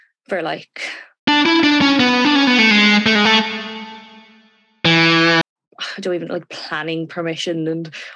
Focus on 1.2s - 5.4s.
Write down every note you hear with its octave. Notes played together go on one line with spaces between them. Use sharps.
D4
E4
D4
C#4
B3
D4
C#4
B3
A3
G#3
A3
G#3
A3
E3